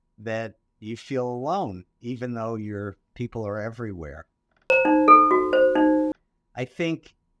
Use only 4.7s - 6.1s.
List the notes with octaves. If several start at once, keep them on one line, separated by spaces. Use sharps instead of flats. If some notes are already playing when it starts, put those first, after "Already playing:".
Already playing: C5 A#5
D#4
A4
F#4
C5
D#4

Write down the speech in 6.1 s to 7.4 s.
I think